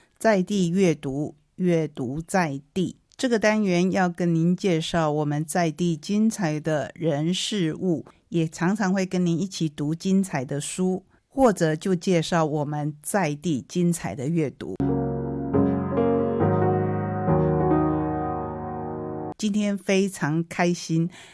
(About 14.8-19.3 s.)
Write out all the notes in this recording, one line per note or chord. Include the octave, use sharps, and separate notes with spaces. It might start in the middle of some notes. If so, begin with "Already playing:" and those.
Already playing: C#2 C#3 F#3
A#3
F#2 C#3 F#3 G#3
C#4
A#3
C#4
G#2 D#3 F#3 D#4
F#4
D#2 D#3 F#3
F#4
D#4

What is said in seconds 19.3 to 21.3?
今天非常开心，